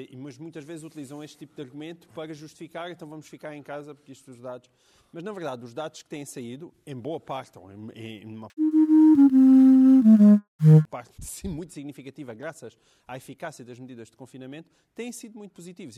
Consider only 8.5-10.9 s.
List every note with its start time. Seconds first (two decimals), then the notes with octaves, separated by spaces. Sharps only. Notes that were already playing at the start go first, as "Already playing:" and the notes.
8.58 D#4
8.72 D#4
8.88 D#4
9.16 C#4
9.31 C4
10.03 A3
10.18 G#3
10.61 D#3